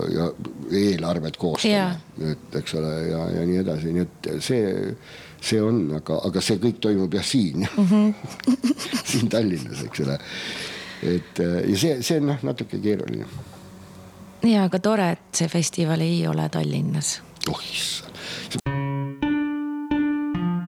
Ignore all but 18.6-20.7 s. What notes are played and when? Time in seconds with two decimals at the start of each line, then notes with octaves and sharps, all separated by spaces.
18.66 C#3
19.22 D4
19.91 D4
20.35 F3